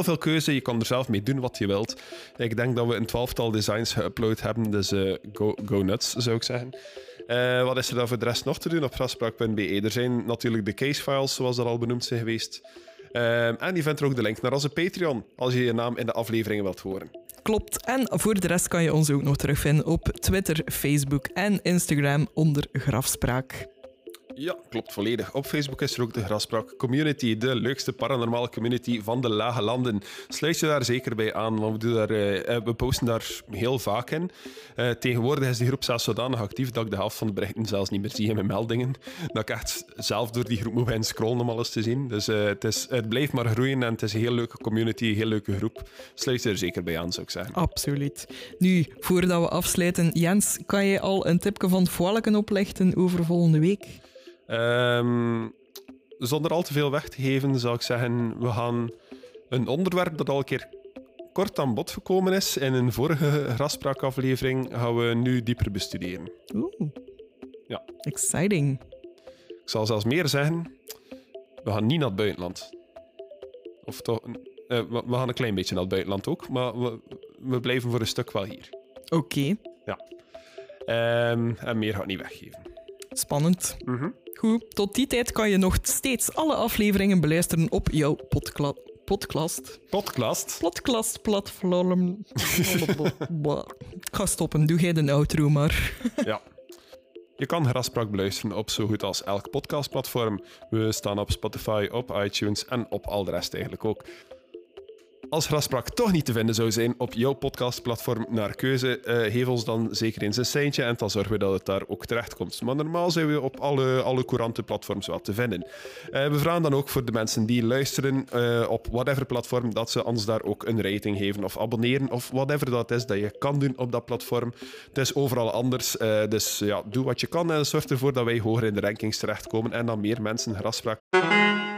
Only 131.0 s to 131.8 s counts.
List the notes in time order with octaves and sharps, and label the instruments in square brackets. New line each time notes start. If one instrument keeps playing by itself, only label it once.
[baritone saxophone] F#3
E3
G#3